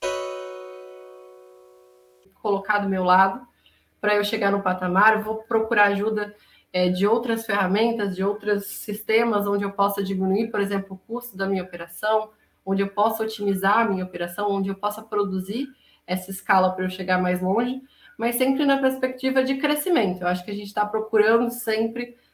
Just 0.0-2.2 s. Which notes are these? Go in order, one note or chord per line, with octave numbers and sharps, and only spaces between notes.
D#4 F#4 B4 C#5 E5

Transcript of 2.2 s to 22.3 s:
colocar do meu lado, para eu chegar no patamar, vou procurar ajuda é, de outras ferramentas, de outros sistemas onde eu possa diminuir, por exemplo, o custo da minha operação, onde eu possa otimizar a minha operação, onde eu possa produzir essa escala para eu chegar mais longe, mas sempre na perspectiva de crescimento. Eu acho que a gente está procurando sempre